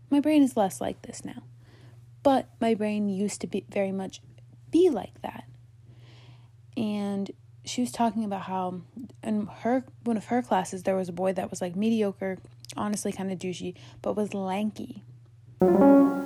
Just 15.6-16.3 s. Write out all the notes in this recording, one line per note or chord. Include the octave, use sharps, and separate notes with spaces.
F#3
F4
G3
C#4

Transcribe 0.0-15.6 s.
my brain is less like this now. But my brain used to be very much be like that. and she was talking about how in her one of her classes there was a boy that was like mediocre, honestly kind of douchey, but was lanky.